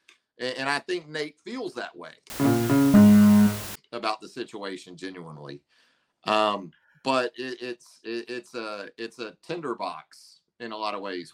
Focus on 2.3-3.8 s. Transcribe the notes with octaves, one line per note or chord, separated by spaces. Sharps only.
C#3
A#2
C#3
G#2 G#3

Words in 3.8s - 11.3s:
about the situation genuinely. Um, but it, it's it, it's a it's a tinderbox in a lot of ways.